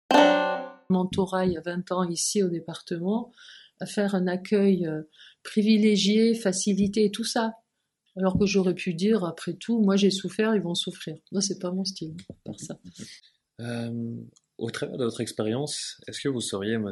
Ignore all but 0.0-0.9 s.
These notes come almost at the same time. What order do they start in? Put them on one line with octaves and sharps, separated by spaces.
C4 D4 F#3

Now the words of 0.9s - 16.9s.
mentorat il y a 20 ans ici au département, à faire un accueil euh, privilégié, facilité, tout ça. Alors que j'aurais pu dire, après tout, moi j'ai souffert, ils vont souffrir. Moi, c'est pas mon style, par ça. Euh, au travers de votre expérience, est-ce que vous sauriez me